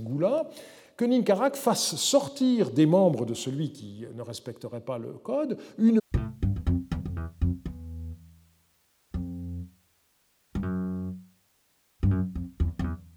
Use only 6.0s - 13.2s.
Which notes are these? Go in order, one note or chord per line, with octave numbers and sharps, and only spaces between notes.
A#2
A2
G2
E2
F2
E2
F2
E2
F2
E2
F2
G2
F#2
G2
F#2
F2
E2
F2
E2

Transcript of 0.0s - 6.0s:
Goula, que Ninkarak fasse sortir des membres de celui qui ne respecterait pas le code une